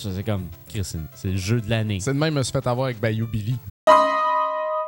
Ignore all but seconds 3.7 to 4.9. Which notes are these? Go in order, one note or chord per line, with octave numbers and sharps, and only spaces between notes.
D#5 B5 C6 D#6